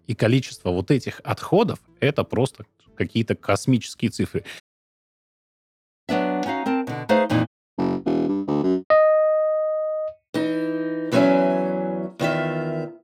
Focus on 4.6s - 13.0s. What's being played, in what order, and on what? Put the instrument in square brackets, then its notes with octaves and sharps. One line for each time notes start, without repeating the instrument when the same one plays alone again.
[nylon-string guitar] F#3 B3 D4 E5
C#4 D#4 F#4 F5
C4 A#4 A5
B2 D3
A3 D#4 G#4 B4 C5 F5
F2 A#2 E3 D#4
[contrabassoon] F#1
E1
G2
D2
F#2
[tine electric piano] D#5
[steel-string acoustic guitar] E3 D#4
E2 E3 F#3 C#4 E5 G#5
E2 D#3 F4 E5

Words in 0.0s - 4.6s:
И количество вот этих отходов, это просто какие-то космические цифры.